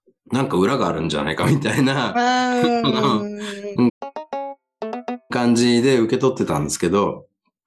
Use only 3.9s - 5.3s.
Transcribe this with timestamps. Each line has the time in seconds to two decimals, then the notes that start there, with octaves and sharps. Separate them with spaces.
4.02 C#4
4.16 D#4
4.33 C#4
4.82 A3
4.93 B3
5.08 B3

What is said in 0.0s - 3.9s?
なんか裏があるんじゃないかみたいなうん。